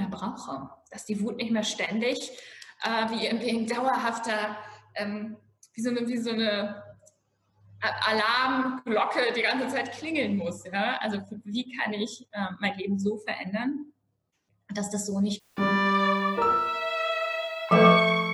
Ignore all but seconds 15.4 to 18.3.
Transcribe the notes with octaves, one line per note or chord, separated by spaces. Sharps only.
G3 D5
A#4 E5 E6
F3 A3 B4 E5 G5 C#6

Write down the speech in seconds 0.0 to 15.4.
mehr brauche, dass die Wut nicht mehr ständig äh, wie ein dauerhafter, ähm, wie so eine, wie so eine Alarmglocke die ganze Zeit klingeln muss. Ja? Also wie kann ich äh, mein Leben so verändern, dass das so nicht